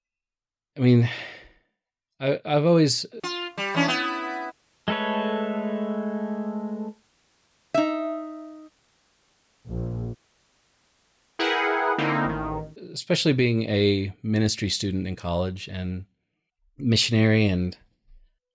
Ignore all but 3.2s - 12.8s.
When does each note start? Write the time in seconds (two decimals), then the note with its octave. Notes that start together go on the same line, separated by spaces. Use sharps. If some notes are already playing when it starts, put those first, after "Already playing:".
3.24 F4
3.58 G3
3.74 E3 C#4 D4
3.88 B3 E4
4.88 G#3 A3 A4 B4 C#5
7.74 D#4 E5
9.69 A#1
11.39 E4 G#4 A#4 B4 F#5 G5
11.98 D3 A#3 C4 D#4 E4
12.25 A1 D#3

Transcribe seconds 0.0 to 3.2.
I mean, I, I've always,